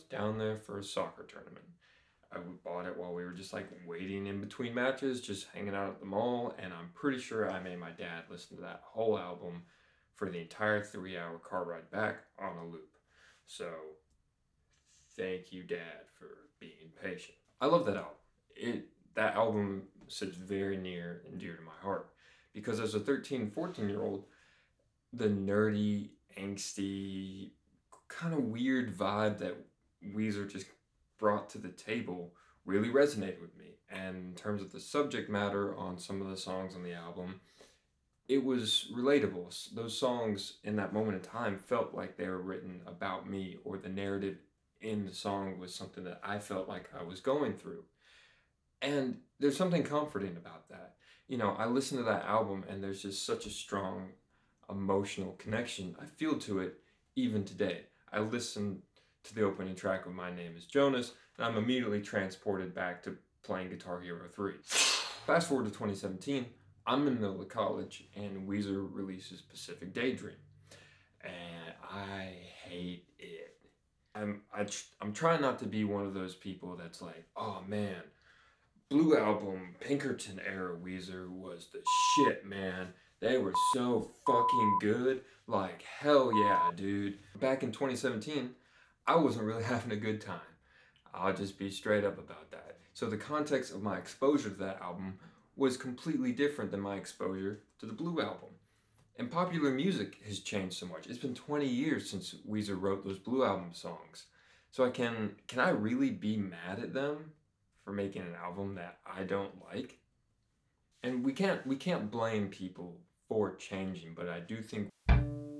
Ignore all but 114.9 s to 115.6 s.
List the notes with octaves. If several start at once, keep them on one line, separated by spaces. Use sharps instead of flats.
D3